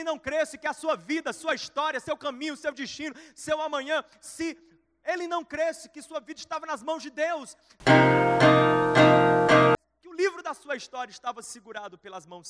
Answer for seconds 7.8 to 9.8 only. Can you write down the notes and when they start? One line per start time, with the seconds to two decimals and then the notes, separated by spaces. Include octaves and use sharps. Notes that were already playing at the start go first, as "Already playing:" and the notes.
7.87 C3 F3 A#3 D#4
8.40 C3 F3 A#3 D#4
8.95 C3 F3 A#3 D#4
9.49 C3 F3 A#3 D#4